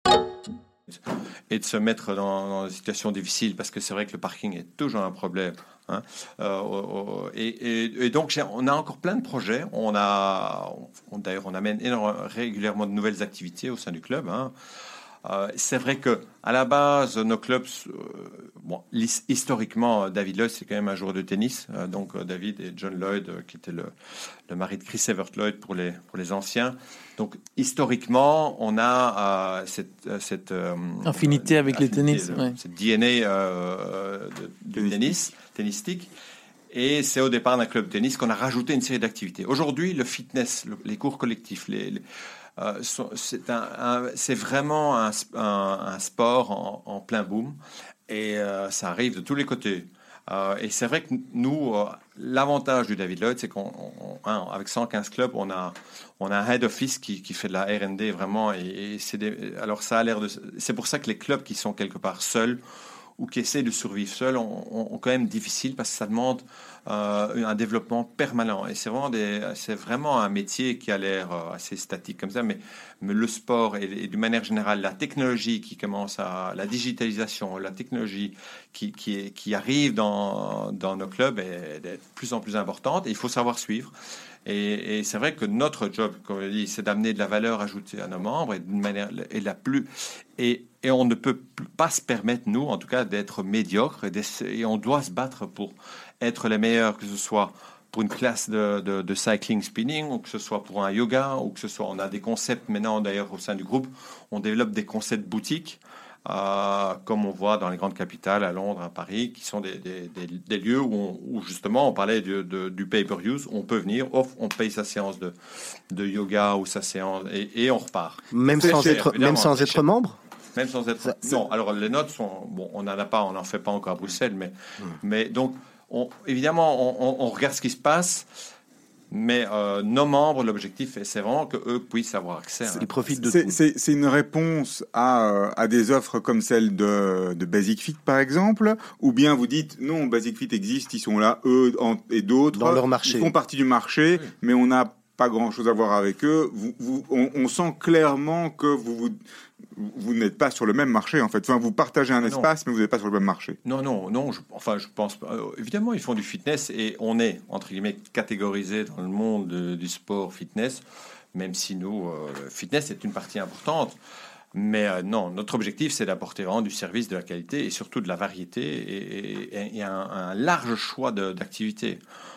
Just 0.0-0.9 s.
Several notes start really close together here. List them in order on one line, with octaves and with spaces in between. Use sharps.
F#4 G#5 D#5 A4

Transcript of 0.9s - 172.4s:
de, de se mettre dans, dans des situations difficiles parce que c'est vrai que le parking est toujours un problème. Hein. Et, donc, on a encore plein de projets. On a, D'ailleurs, on amène énorme- régulièrement de nouvelles activités au sein du club. Hein. Euh, c'est vrai que à la base, nos clubs, euh, bon, historiquement, David Lloyd, c'est quand même un joueur de tennis. Euh, donc, euh, David et John Lloyd, euh, qui était le, le mari de Chris Evert Lloyd pour les, pour les anciens. Donc, historiquement, on a euh, cette, euh, cette euh, Affinité avec le affinité, tennis, le- ouais. cette DNA euh, de, du tennis, tennistique. Et c'est au départ d'un club de tennis qu'on a rajouté une série d'activités. Aujourd'hui, le fitness, le- les cours collectifs, euh, c'est vraiment un, sp- un- un sport en, plein boom. Et euh, ça arrive de tous les côtés. Euh, et c'est vrai que nous, l'avantage du David Lloyd, c'est qu'on, on- hein, avec 115 clubs, on a, on a un head office qui, qui fait de la R&D vraiment. Et, c'est alors ça a l'air de, c'est pour ça que les clubs qui sont quelque part seuls ou qui essaient de survivre seuls ont, quand même difficile parce que ça demande euh, un développement permanent. Et c'est vraiment, un métier qui a l'air euh, assez statique comme ça, mais, le sport et, et d'une manière générale, la technologie qui commence à, la digitalisation, la technologie qui, qui, qui arrive dans, dans nos clubs est, est de plus en plus importante et il faut savoir suivre. Et, c'est vrai que notre job, comme je dit, c'est d'amener de la valeur ajoutée à nos membres et d'une manière et la plus et, et on ne peut pas se permettre nous, en tout cas, d'être médiocre et, d'essayer- et on doit se battre pour être les meilleurs, que ce soit pour une classe de, de, de cycling spinning ou que ce soit pour un yoga ou que ce soit on a des concepts maintenant d'ailleurs au sein du groupe, on développe des concepts boutiques. Euh, comme on voit dans les grandes capitales, à Londres, à Paris, qui sont des, des, des, des lieux où, on- où justement on parlait de, de- du pay-per-use, on peut venir, off, on paye sa séance de, de yoga ou sa séance et, et on repart. Même sans cher, être, même sans être membre? Même sans être. Ça- non, alors les notes sont. Bon, on n'en a pas, on n'en fait pas encore à Bruxelles, mais, mais donc, on, évidemment, on, on- on regarde ce qui se passe, mais euh, nos membres, l'objectif, c'est vraiment qu'eux puissent avoir accès. à- Ils profitent de C'est- tout. C'est c'est une réponse à, euh, à des offres comme celle de, de Basic Fit, par exemple, ou bien vous dites non, Basic Fit existe, ils sont là, eux en- et d'autres. Dans leur marché. Ils font partie du marché, Oui. mais on n'a pas grand-chose à voir avec eux. Vous, vous, on, on sent clairement que vous, vous, vous n'êtes pas sur le même marché, en fait. Enfin, vous partagez un Ah non. espace, mais vous n'êtes pas sur le même marché. Non, non, non. Je, enfin, je pense pas. euh, évidemment, ils font du fitness et on est entre guillemets catégorisé dans le monde de- du sport fitness, même si nous, euh, fitness est une partie importante. Mais euh, non, notre objectif, c'est d'apporter vraiment du service, de la qualité et surtout de la variété et, et- et un, un large choix d'activités.